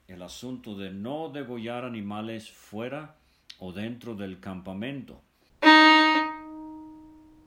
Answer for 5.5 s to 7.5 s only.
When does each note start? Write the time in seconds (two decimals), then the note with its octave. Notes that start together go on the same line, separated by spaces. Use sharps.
5.63 D#4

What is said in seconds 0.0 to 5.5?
el asunto de no degollar animales fuera o dentro del campamento,